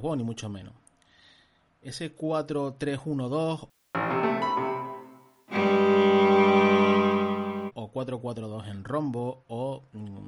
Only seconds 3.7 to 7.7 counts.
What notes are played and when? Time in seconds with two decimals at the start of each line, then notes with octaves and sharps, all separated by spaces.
3.95 A1
4.10 C3
4.23 A3
4.42 B5
4.57 C3
5.51 G2 G3 G#3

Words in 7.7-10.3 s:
o 4-4-2 en rombo o